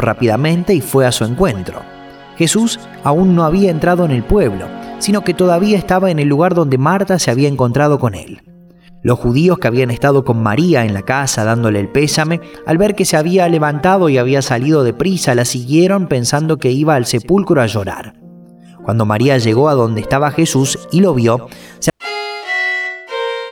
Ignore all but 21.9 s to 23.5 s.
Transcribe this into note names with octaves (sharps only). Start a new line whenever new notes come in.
G#4 F5
F#4 E5
A#4 C5